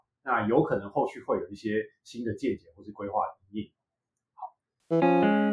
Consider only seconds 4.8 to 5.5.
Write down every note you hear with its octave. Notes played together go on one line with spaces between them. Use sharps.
E3
F3 C#4
G#3